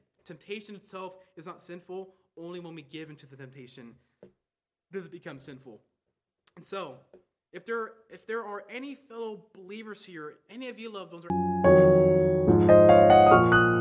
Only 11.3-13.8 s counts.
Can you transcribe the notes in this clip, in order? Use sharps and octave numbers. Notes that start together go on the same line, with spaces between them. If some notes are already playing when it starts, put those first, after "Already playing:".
Already playing: F#2 F3 G#5
F2 D#3 F#3 C#5
G#2 F3
C5 D#5
C#5 F5
D#5 F#5
D#6
A#2 F3 C#6 F6
D#6 F#6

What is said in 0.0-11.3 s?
temptation itself is not sinful. Only when we give into the temptation does it become sinful. And so, if there, if there are any fellow believers here, any of you loved ones, or